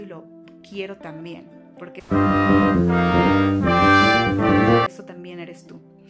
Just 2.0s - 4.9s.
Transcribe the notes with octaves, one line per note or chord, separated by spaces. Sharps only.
G2 G3 C4 F4 C5 D#5
G2
G2
G2
F2
G3 A#3 D#4 A#4 F5
F2
G2
F2 C4 G4 D5 G5
G2
A2
A#2
G2
A2 A3 C4 G4 D5
G2
A2
A#2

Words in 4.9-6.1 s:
eso también eres tú.